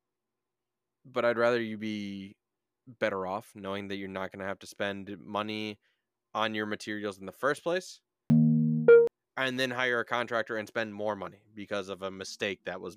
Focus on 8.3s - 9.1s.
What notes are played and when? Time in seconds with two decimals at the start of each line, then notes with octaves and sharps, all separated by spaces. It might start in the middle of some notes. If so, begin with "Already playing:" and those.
Already playing: D#3 A#3
8.88 A#4